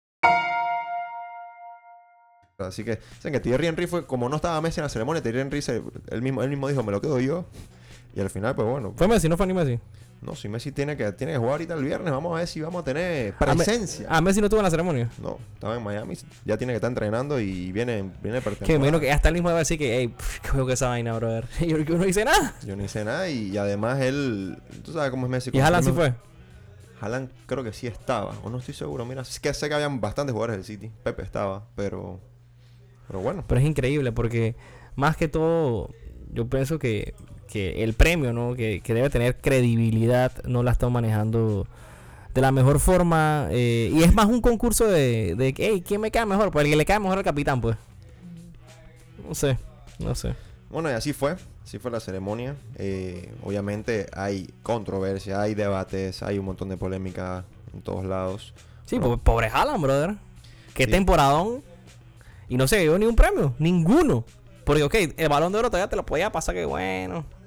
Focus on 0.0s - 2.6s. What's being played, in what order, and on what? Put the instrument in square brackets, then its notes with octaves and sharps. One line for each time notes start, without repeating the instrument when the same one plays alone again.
[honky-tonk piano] F5 A#5 C#7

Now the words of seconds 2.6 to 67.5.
Así que dicen que Thierry Henry fue, como no estaba Messi en la ceremonia, Thierry Henry se- él, mismo, él mismo dijo, me lo quedo yo. Y al final, pues bueno, Fue Messi, no fue ni Messi. No, si Messi tiene que, tiene que jugar ahorita el viernes, vamos a ver si vamos a tener Me- presencia. Ah, Messi no estuvo en la ceremonia. No, estaba en Miami, ya tiene que estar entrenando y viene, viene Que me pretemporada. imagino que hasta él mismo va a decir que, hey, qué juego que esa vaina, brother. Y yo que no hice nada. Yo no hice nada y, y además él, tú sabes cómo es Messi. Y Haaland sí fue. Haaland creo que sí estaba, o no estoy seguro. Mira, es que sé que habían bastantes jugadores del City. Pepe estaba, pero, pero bueno. Pero es increíble porque más que todo, yo pienso que, que el premio, ¿no? Que, que debe tener credibilidad, no la están manejando de la mejor forma. eh, y es más un concurso de, de hey, ¿quién me cae mejor? Pues el que le cae mejor al capitán, pues. No sé, no sé. Bueno, y así fue. Así fue la ceremonia. Eh, obviamente hay controversia, hay debates, hay un montón de polémica en todos lados. Sí, po- pobre Haaland, brother. Qué Sí. temporadón. Y no se dio ni un premio, ninguno. Porque, ok, el balón de oro todavía te lo podía pasar, que bueno.